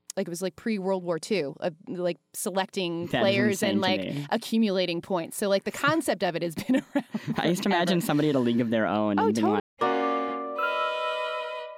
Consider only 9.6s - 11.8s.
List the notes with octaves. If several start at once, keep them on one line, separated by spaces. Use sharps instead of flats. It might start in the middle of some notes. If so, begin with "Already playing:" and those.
A#3 C#4 F4 F#4 A#4 D5
B4 D#5 E6 F6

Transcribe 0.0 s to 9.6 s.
Like it was like pre World War II, of like selecting That players and like accumulating points. So like the concept of it has been around. I used to imagine somebody at a league of their own and Oh, being like,